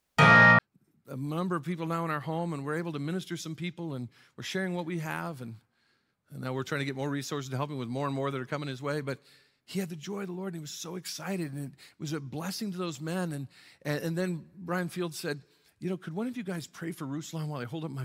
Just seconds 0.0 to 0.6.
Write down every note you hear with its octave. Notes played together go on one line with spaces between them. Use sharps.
A#2 F3 A#3 A#4 D#5